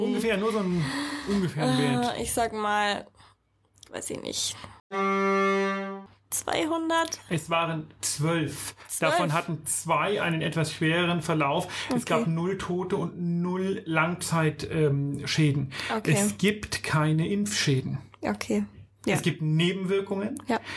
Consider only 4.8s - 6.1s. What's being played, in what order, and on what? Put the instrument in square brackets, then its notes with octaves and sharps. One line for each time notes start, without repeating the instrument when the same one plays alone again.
[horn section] G3